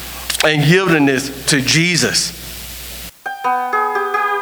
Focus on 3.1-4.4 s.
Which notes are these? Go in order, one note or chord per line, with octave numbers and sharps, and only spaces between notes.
G5
B3
G#4
G4
G4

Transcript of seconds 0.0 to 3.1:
and yieldedness to Jesus.